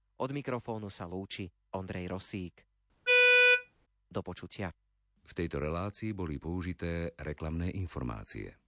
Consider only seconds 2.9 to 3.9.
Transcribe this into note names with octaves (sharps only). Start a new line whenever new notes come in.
B4